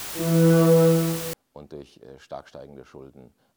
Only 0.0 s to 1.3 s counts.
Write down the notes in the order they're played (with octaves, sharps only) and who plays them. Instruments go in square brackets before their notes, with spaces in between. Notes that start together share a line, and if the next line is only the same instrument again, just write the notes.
[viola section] E3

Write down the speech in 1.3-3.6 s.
und durch äh, stark steigende Schulden